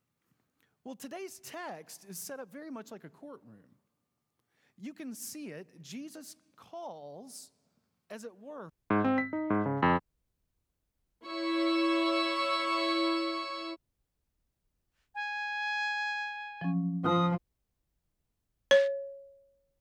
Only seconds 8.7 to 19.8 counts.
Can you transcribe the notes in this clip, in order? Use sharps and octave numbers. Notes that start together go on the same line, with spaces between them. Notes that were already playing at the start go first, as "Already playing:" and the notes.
G#2
C4
B6
D#4
G#2
C#3
F2
E4 C#5 C#6 E6
G#5
F3 F#3 C#4
F3 F4 D#6
C#5